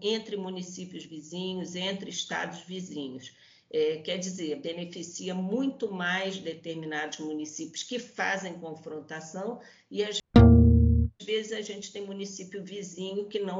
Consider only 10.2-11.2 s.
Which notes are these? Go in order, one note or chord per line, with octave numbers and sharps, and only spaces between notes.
D#2 A2 A#3